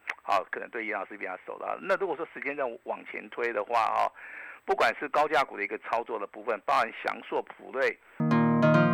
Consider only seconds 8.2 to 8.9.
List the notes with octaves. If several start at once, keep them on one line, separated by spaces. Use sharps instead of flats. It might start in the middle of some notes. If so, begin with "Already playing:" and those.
Already playing: D#3 A#3
A#2
D#3
F3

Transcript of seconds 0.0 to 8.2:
好，可能对严老师比较熟了。那如果说时间再往前推的话，哈，不管是高价股的一个操作的部分，包含祥硕、普瑞，